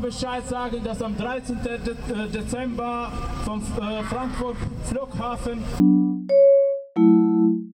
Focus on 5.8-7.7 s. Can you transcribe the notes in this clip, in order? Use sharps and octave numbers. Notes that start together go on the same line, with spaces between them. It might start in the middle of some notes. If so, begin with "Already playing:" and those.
Already playing: F#3 B3 D4
C#5
F#3 A3 E4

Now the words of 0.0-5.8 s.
Bescheid sagen, dass am 13. De Dezember vom äh, Frankfurt Flughafen